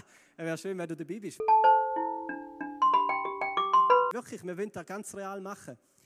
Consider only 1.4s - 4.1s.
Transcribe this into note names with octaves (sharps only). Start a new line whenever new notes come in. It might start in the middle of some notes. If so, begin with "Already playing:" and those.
Already playing: A4
A5
C5 A5
E4
D4
D4
C6
G4 B5
G5
G4
G5
G4 D6
C6
B4 B5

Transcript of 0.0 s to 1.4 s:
Es wäre schön, wenn du dabei bist.